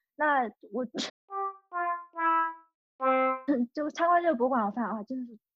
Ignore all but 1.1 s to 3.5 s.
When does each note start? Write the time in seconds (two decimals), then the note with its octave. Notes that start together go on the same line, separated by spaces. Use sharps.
1.31 G4
1.73 F4
2.15 E4
3.00 C4